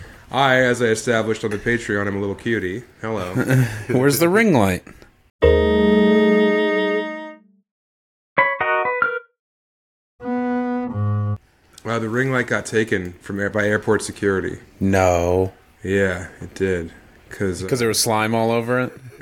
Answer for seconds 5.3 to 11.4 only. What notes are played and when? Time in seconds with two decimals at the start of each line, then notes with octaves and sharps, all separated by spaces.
5.43 D#2 G3 A3 D#4 G#4 A#4 C5
8.38 C#5 B5
8.60 F#4 A#4 D#5 F#5 A#5
8.85 B4
9.02 A#4 B4 F6
10.23 B3
10.91 G#2